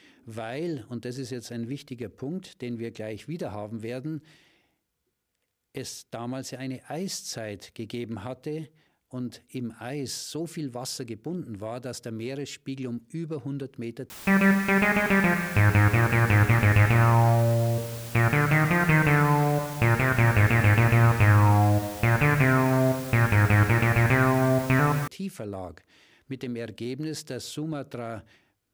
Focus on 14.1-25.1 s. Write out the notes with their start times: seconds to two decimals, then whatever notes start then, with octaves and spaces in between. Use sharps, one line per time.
14.27 G3
14.41 G3
14.68 G3
14.82 G#3
14.96 G#3
15.10 G3
15.24 F3
15.56 G#2
15.75 G#2
15.93 A#2
16.12 A#2
16.30 G#2
16.49 A#2
16.63 G#2
16.76 G#2
16.90 A#2
18.15 A#2
18.33 D3
18.51 D#3
18.71 F3
18.89 D#3
19.07 D3
19.82 A#2
19.99 C3
20.18 A#2
20.37 G#2
20.50 A#2
20.64 G#2
20.78 A#2
20.92 A#2
21.20 G#2
22.03 A#2
22.21 D3
22.40 C3
23.13 A#2
23.32 G#2
23.50 G#2
23.69 A#2
23.82 A#2
23.96 A#2
24.10 C3
24.70 C3
24.79 D3